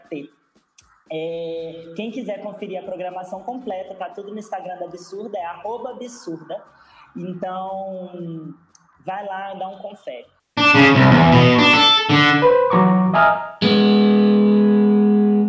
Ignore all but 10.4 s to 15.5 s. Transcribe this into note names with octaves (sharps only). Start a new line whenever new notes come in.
D4
C#3
C2
E2
B2
D4
A4
D3
B4 C5
E3 F#3 A#5 C#6 D6
D#5 E5 G#5 A#5 D#6 F6
G#3 B3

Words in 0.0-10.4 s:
ter. É, quem quiser conferir a programação completa, tá tudo no Instagram da Absurda, é absurda. Então, vai lá e dá um confere.